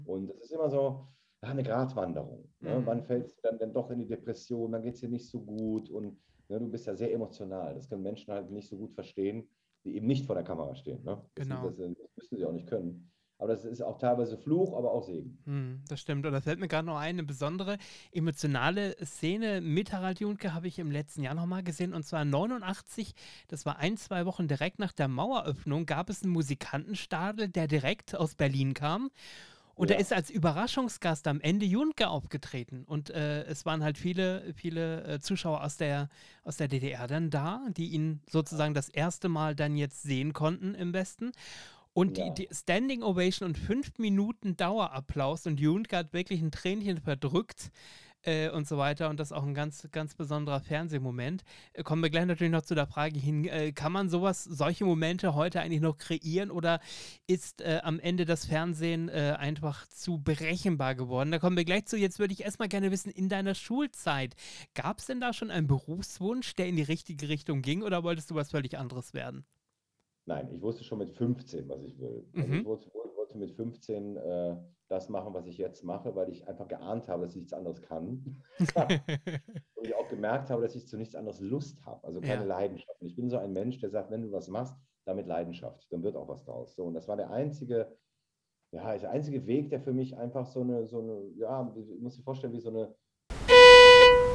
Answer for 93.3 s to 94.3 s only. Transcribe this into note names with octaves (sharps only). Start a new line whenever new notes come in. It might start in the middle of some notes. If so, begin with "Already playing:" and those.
B4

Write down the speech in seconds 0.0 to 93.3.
Und es ist immer so ja, eine Gratwanderung. Ne? Mhm. Wann fällst du dann, dann doch in die Depression, dann geht es dir nicht so gut und ne, du bist ja sehr emotional. Das können Menschen halt nicht so gut verstehen, die eben nicht vor der Kamera stehen. Ne? Das, Genau. das, das müssen sie auch nicht können. Aber das ist auch teilweise Fluch, aber auch Segen. Hm, das stimmt. Und da fällt mir gerade noch ein, eine besondere emotionale Szene mit Harald Junke habe ich im letzten Jahr nochmal gesehen. Und zwar 89, das war ein, zwei Wochen direkt nach der Maueröffnung, gab es einen Musikantenstadel, der direkt aus Berlin kam. Und Ja. er ist als Überraschungsgast am Ende Junke aufgetreten. Und äh, es waren halt viele, viele äh, Zuschauer aus der, aus der DDR dann da, die ihn sozusagen das erste Mal dann jetzt sehen konnten im Westen. Und Ja. die, die Standing Ovation und fünf Minuten Dauerapplaus und Junke hat wirklich ein Tränchen verdrückt äh, und so weiter. Und das ist auch ein ganz, ganz besonderer Fernsehmoment. Äh, kommen wir gleich natürlich noch zu der Frage hin, äh, kann man sowas, solche Momente heute eigentlich noch kreieren oder ist äh, am Ende das Fernsehen äh, einfach zu berechenbar geworden? Da kommen wir gleich zu. Jetzt würde ich erstmal gerne wissen, in deiner Schulzeit, gab es denn da schon einen Berufswunsch, der in die richtige Richtung ging oder wolltest du was völlig anderes werden? Nein, ich wusste schon mit 15, was ich will. Also Mhm. ich wollte, wollte mit 15 äh, das machen, was ich jetzt mache, weil ich einfach geahnt habe, dass ich nichts anderes kann. Und ich auch gemerkt habe, dass ich zu nichts anderes Lust habe, also keine Ja. Leidenschaft. Und ich bin so ein Mensch, der sagt, wenn du was machst, damit Leidenschaft, dann wird auch was draus. So, und das war der einzige, ja, der einzige Weg, der für mich einfach so eine, so eine, ja, ich muss dir vorstellen, wie so eine,